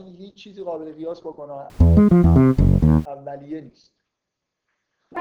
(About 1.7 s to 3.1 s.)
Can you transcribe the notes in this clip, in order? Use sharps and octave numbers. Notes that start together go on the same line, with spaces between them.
E2
G#3
F3
E2
C3
F#1
D#2